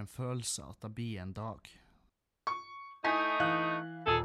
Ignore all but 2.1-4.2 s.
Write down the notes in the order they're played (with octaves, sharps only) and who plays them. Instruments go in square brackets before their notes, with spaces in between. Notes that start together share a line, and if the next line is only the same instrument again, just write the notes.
[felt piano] C#6
[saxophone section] A3 D#4 [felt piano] E4 G#5 B6
[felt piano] E3 F5 F#6
[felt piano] D#1 [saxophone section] G#4 A4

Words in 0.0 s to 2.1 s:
en følelse at det blir en dag.